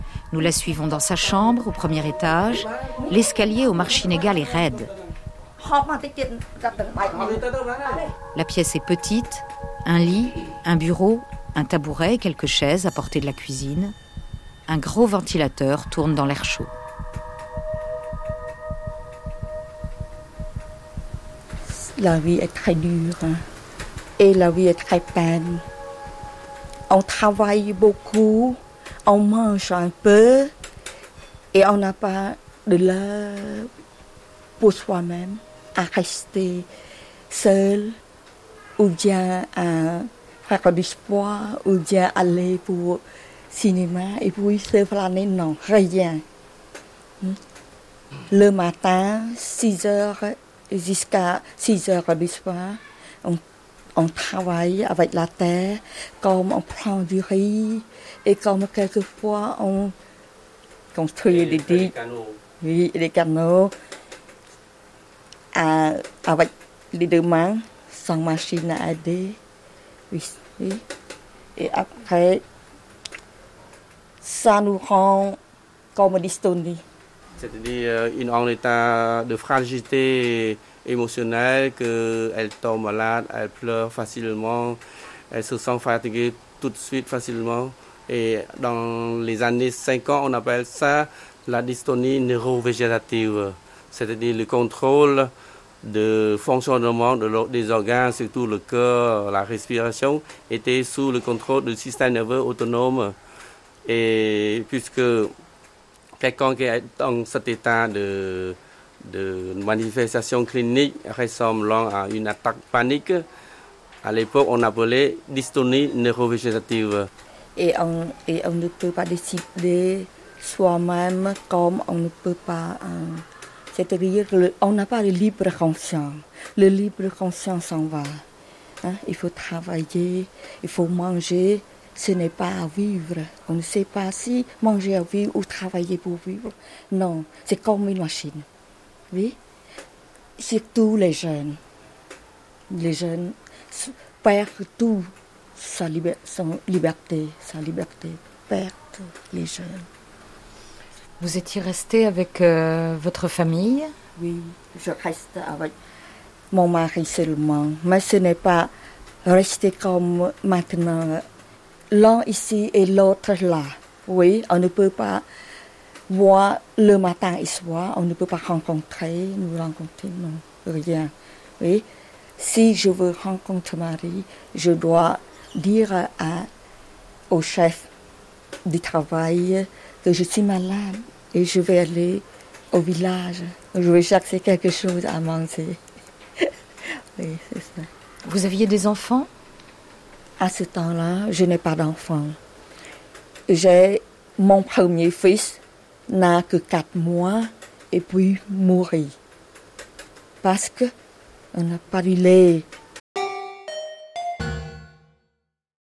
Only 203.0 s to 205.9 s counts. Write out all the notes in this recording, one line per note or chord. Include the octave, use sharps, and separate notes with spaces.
G4 F#5 G5
D#5
F5
D2 D#3 F#6